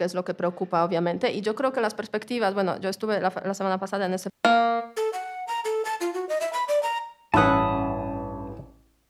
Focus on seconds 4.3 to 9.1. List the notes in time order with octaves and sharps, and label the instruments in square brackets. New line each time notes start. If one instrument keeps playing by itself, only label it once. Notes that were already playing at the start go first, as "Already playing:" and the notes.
[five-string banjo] A#3
[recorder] A4
F#5
A#5
A4
A5
F4
F#4
D#5
E5
B5
D5
A#5
[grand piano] A1 [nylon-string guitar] G2 C#4 B4 [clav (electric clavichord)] E4 F#5 [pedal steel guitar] A5 D#6